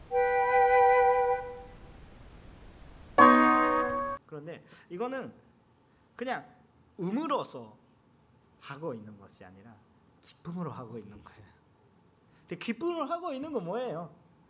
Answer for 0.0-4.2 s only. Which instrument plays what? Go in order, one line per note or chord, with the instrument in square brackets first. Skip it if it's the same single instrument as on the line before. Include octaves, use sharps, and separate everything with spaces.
[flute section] B4 G5
[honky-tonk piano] B3 C6 [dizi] D#4 [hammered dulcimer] C#5 G5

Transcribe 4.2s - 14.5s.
그런데 이거는 그냥 음으로서 하고 있는 것이 아니라 기쁨으로 하고 있는 거예요. 근데 기쁨을 하고 있는 건 뭐예요?